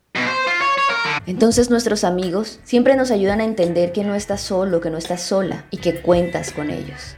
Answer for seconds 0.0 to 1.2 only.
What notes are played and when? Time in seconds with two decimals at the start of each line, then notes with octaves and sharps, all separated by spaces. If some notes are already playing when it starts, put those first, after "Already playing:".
0.15 B2
0.27 C5
0.47 F4
0.61 C#5
0.78 C#5
0.90 A#4
1.05 D3